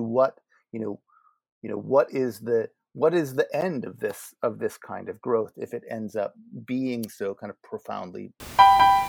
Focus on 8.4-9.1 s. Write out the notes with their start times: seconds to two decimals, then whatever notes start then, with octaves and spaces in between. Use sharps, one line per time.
8.59 G5 B5
8.79 G5 B5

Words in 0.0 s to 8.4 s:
what you know you know what is the what is the end of this of this kind of growth if it ends up being so kind of profoundly